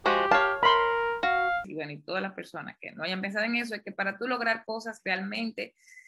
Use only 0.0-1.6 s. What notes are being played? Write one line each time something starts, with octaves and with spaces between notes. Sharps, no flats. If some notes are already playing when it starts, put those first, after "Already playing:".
F3 G#3 F#4 G4
C#5 F5 A5
A#4 B5 C6
F#4 F5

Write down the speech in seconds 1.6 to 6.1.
y, bueno, y todas las personas que no hayan pensado en eso es que para tú lograr cosas realmente